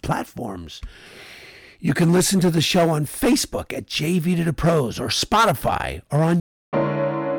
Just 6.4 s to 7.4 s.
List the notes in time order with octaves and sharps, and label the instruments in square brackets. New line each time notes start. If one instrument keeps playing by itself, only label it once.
[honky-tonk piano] D3 G#3 C#4 D4 E4 A#4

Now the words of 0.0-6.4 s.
platforms. You can listen to the show on Facebook at JV to the Pros or Spotify or on